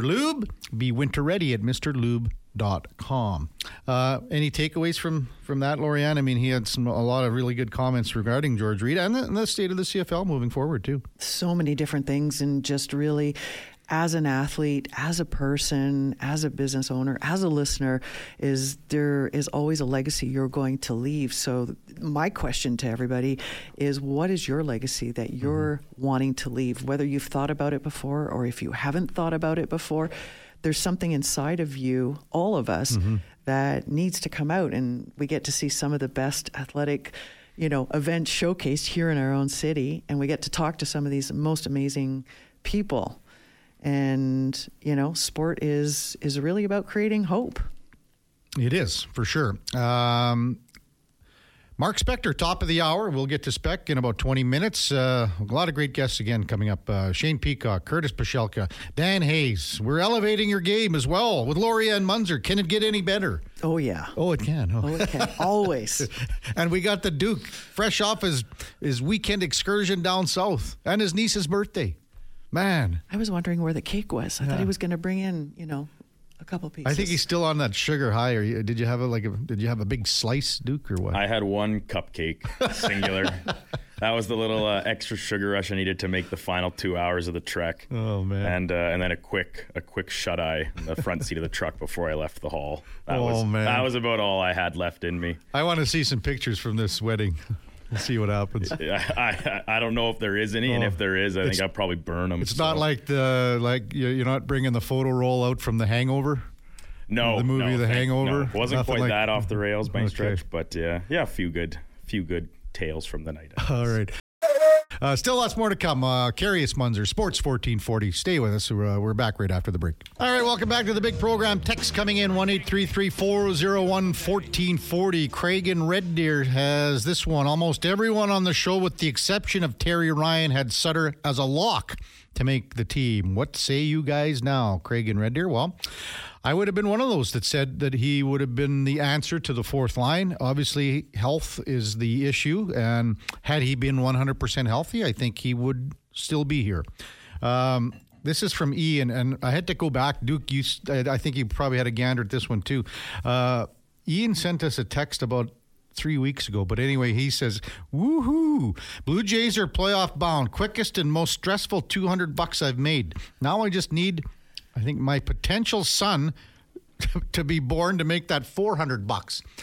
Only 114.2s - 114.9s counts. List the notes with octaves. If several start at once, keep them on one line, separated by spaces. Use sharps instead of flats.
E5
D5
C#5
D#5